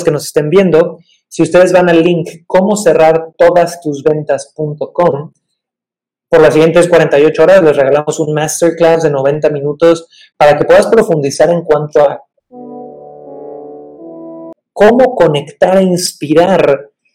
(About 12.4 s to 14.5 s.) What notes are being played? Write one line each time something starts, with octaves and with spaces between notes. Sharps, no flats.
D2 D3 F#3 B3
C#3 C#4
B1 B2 E3 F#3 E4